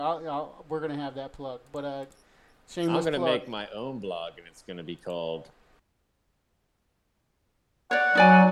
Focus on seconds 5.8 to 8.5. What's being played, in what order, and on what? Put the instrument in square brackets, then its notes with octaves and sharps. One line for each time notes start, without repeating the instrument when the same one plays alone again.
[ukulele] C#5 D5 [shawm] F#5
[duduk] F#3 [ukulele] D#4 D5 G#5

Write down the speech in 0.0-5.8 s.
I'll, I'll, we're gonna have that plug. But uh, I'm gonna plug. make my own blog, and it's gonna be called